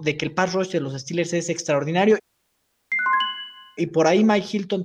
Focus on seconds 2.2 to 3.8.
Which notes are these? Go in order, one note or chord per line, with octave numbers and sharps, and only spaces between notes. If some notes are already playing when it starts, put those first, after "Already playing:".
C7
F#6
C6
G#6
F#7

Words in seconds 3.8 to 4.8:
y por ahí Mike Hilton